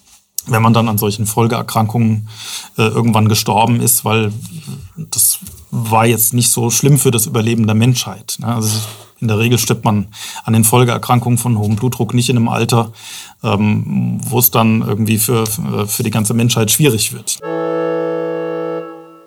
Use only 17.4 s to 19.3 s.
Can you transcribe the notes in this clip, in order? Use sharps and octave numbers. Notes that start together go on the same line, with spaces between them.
E3 A4 C#5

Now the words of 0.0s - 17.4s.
wenn man dann an solchen Folgeerkrankungen äh, irgendwann gestorben ist, weil das war jetzt nicht so schlimm für das Überleben der Menschheit. Ne? Also in der Regel stirbt man an den Folgeerkrankungen von hohem Blutdruck nicht in einem Alter, ähm, wo es dann irgendwie für, für die ganze Menschheit schwierig wird.